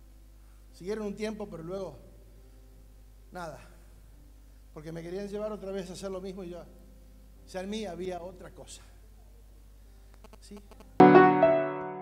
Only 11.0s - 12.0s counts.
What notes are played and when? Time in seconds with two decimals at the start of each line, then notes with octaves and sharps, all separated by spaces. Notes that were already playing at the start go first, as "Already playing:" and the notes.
Already playing: D3 F#3 B3
11.15 F#4
11.42 E5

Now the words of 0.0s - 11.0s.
Siguieron un tiempo, pero luego, nada. Porque me querían llevar otra vez a hacer lo mismo y yo, ya en mí había otra cosa. ¿Sí?